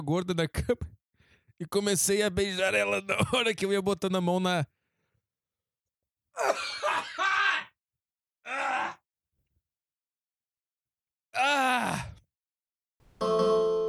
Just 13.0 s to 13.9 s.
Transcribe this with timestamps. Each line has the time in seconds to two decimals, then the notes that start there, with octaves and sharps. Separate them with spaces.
13.21 F3 A3
13.39 F3 A3